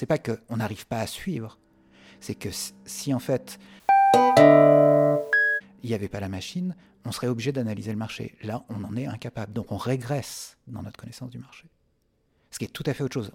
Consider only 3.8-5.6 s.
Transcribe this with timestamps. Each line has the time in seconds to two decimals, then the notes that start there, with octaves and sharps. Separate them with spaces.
3.89 G5
4.14 B3
4.37 D3 D#5 E5
5.33 G#6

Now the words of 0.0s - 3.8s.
C'est pas qu'on n'arrive pas à suivre, c'est que si en fait